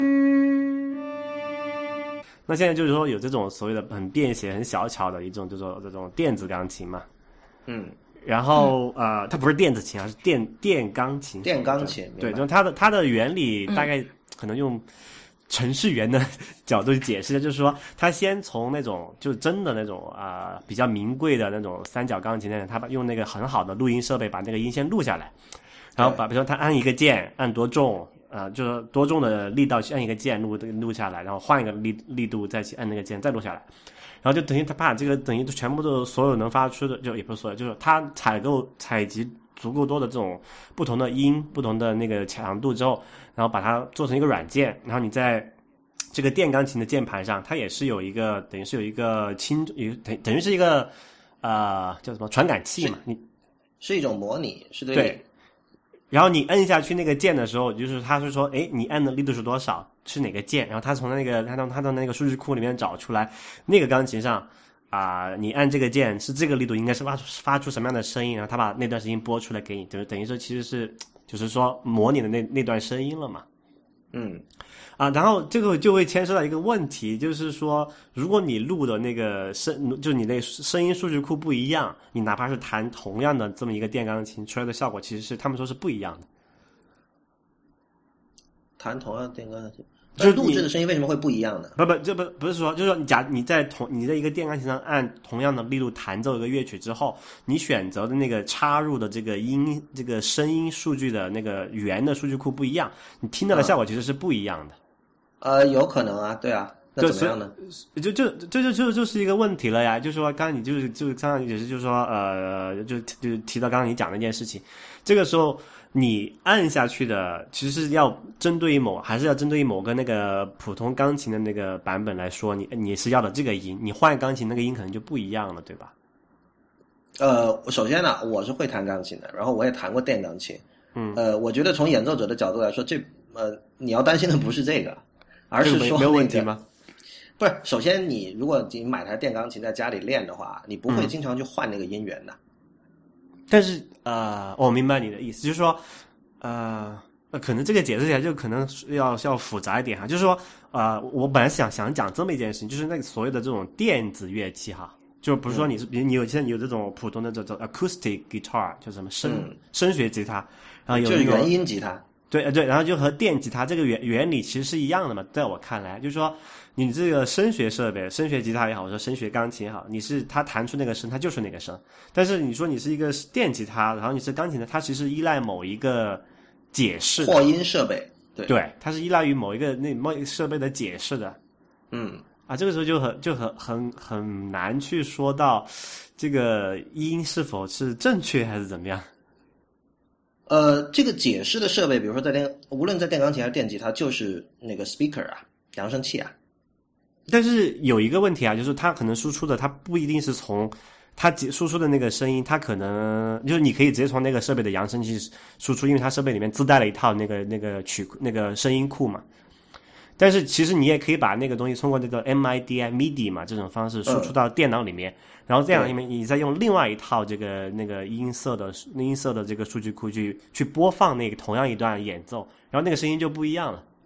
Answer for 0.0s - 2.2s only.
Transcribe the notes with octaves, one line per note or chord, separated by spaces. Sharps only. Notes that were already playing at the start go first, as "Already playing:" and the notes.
Already playing: C#4
D4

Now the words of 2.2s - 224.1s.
那现在就是说有这种所谓的很便携、很小巧的一种这种这种电子钢琴嘛，嗯，然后、呃，它不是电子琴，而是电电钢琴。电钢琴对，就是它的它的原理大概可能用程序员的角度去解释，就是说，它先从那种就是真的那种啊、比较名贵的那种三角钢琴那种，它把用那个很好的录音设备把那个音先录下来，然后把比如说它按一个键按多重。啊，就是多重的力道去按一个键录录下来，然后换一个力力度再去按那个键再录下来，然后就等于他把这个等于全部都所有能发出的，就也不是所有，就是他采购采集足够多的这种不同的音、不同的那个强度之后，然后把它做成一个软件，然后你在这个电钢琴的键盘上，它也是有一个等于是有一个轻有等等于是一个呃叫什么传感器嘛，你是一种模拟，是对对然后你摁下去那个键的时候，就是他是说，哎，你按的力度是多少，是哪个键？然后他从那个他从他的那个数据库里面找出来，那个钢琴上啊、你按这个键是这个力度，应该是发出发出什么样的声音，然后他把那段声音播出来给你，就是等于说其实是就是说模拟的那那段声音了嘛。嗯，啊，然后这个就会牵涉到一个问题，就是说，如果你录的那个声，就你那声音数据库不一样，你哪怕是弹同样的这么一个电钢琴出来的效果，其实是他们说是不一样的。弹同样电钢琴，就是录制的声音为什么会不一样呢？不不，这不不是说，就是说，你假你在同你在一个电钢琴上按同样的力度弹奏一个乐曲之后，你选择的那个插入的这个音这个声音数据的那个源的数据库不一样，你听到的效果其实是不一样的。呃，有可能啊，对啊，那对怎么样呢？就就这就就就是一个问题了呀，就是说，刚刚你就是就刚刚也是就是说，呃，就就提到刚刚你讲的一件事情，这个时候你按下去的其实是要针对于某，还是要针对于某个那个普通钢琴的那个版本来说，你你是要的这个音，你换钢琴那个音可能就不一样了，对吧？呃，首先呢，我是会弹钢琴的，然后我也弹过电钢琴。嗯，呃，我觉得从演奏者的角度来说，这呃，你要担心的不是这个，而是说、没有问题？吗？不是，首先你如果你买台电钢琴在家里练的话，你不会嗯。经常去换那个音源的。但是呃，我明白你的意思，就是说，呃，呃可能这个解释起来就可能要要复杂一点哈，就是说，呃，我本来想想讲这么一件事情，就是那个所谓的这种电子乐器哈，就不是说你是，比如你有现在有这种普通的这种 acoustic guitar，就什么声、嗯。声学吉他，然后有就是原音吉他，对呃对，然后就和电吉他这个原原理其实是一样的嘛，在我看来，就是说你这个声学设备，声学吉他也好，或者声学钢琴也好，你是它弹出那个声，它就是那个声。但是你说你是一个电吉他，然后你是钢琴的，它其实依赖某一个解释的扩音设备，对对，它是依赖于某一个那某一个设备的解释的嗯，啊。这个时候就很就很很很难去说到这个音是否是正确还是怎么样。呃，这个解释的设备，比如说在电，无论在电钢琴还是电吉他，就是那个 speaker 啊，扬声器啊。但是有一个问题啊，就是它可能输出的，它不一定是从它输出的那个声音，它可能就是你可以直接从那个设备的扬声器输出，因为它设备里面自带了一套那个那个曲那个声音库嘛。但是其实你也可以把那个东西通过这个 MIDI MIDI 嘛这种方式输出到电脑里面，然后电脑里面你再用另外一套这个那个音色的音色的这个数据库去去播放那个同样一段演奏，然后那个声音就不一样了。